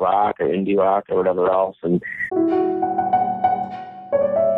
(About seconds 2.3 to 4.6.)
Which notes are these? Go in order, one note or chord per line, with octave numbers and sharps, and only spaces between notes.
F#4
E4
F#4
F#5
F#5
F#5
F#5
C#5
D5
E5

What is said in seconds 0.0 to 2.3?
rock or indie rock or whatever else, and